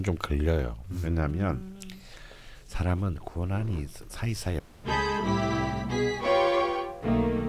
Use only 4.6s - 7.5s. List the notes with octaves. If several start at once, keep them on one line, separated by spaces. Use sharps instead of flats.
C#2 G#3 G#4 A4 B5 G6
C2 A2 E4 G4 B6
B2 G#4 B6
F4 G4 B4 C#5 G5 C#6
B1 D#3 A3 A#3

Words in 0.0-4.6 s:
좀 걸려요. 왜냐하면 음, 사람은 고난이 사이사이에